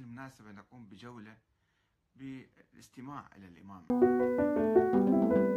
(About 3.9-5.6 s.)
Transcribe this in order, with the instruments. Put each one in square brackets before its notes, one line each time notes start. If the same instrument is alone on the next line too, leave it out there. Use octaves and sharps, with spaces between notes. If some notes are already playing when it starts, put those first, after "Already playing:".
Already playing: [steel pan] B3
[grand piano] F#4
B4
D4
A3
F#4
[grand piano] G3 [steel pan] B3
[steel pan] C4
[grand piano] E4
[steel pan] A3
[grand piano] B4
[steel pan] G3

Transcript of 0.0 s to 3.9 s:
المناسبة نقوم بجولة بالاستماع إلى الإمام